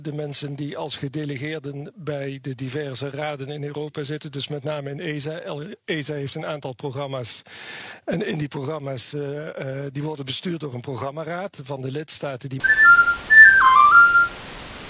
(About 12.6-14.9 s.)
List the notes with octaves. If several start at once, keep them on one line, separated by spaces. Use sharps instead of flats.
G6
A6
F6
A6
G6
C6
D6
F6